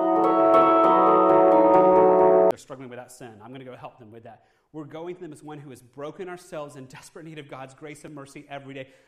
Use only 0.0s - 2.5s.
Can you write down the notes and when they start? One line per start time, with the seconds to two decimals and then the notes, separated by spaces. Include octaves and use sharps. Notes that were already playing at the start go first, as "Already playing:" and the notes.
Already playing: F#3 E4 D#5 F#5
0.16 A3
0.24 C#5 E5
0.39 F#3
0.54 C#5 E5
0.61 E4
0.84 F#3 B4 D#5
1.07 A3
1.29 F#3
1.52 D#4
1.74 F#3
1.96 A3
2.19 F#3